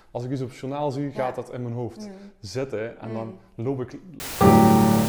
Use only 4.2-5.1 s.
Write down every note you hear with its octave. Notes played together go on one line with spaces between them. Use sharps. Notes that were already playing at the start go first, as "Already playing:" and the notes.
D1 G1 A2 F#3 G4 D6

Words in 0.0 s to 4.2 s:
Als ik iets op het journaal zie, gaat Ja. dat in mijn hoofd Mm. zitten. En dan loop ik,